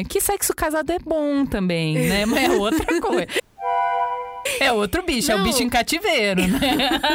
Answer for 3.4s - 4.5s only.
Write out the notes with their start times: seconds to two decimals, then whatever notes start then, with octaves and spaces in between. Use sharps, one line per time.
3.55 G5
3.58 F5
3.61 B4
3.64 B5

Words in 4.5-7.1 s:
É outro bicho, é o Não. bicho em cativeiro, né?